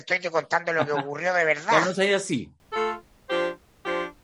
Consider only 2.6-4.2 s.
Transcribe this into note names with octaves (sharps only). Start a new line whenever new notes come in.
A3 F4 A4
F3 D4 G4 C5
F3 D4 G4 C5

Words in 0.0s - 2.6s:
estoy contando lo que ocurrió de verdad. no sé así.